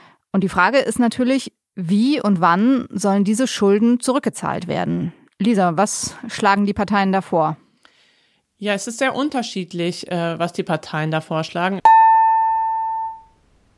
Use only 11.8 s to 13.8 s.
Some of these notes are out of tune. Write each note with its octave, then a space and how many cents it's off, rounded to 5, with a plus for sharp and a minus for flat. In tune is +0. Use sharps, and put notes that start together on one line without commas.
A5 +25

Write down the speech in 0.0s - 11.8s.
Und die Frage ist natürlich, wie und wann sollen diese Schulden zurückgezahlt werden? Lisa, was schlagen die Parteien davor? Ja, es ist sehr unterschiedlich, äh, was die Parteien da vorschlagen.